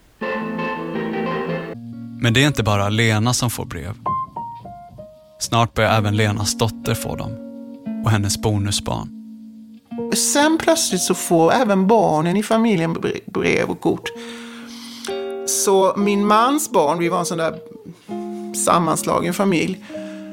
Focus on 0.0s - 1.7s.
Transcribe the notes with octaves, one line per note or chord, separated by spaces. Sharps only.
A3 A4 C5
E2
E2 A4 C5
E3
A3 G4 A#4
E2 G4 A#4
C5
E2 G4 A#4
E3 A4 C5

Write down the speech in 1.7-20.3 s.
Men det är inte bara Lena som får brev. Snart börjar även Lenas dotter få dem. Och hennes bonusbarn. Sen plötsligt så får även barnen i familjen brev och kort. Så min mans barn, vi var en sån där sammanslagen familj.